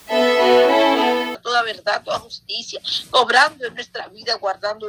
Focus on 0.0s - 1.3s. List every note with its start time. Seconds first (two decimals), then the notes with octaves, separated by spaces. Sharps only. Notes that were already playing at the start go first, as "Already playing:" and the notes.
0.09 B3 A4 E5
0.37 B3 F#4 A4
0.65 C#4 E4 A4
0.93 B3 A4